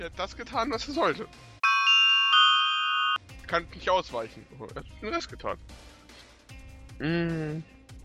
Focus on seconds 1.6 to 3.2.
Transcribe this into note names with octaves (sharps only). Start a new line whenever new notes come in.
C#6 E6 G6 D#7
F7
F7
D#6 F#6 G7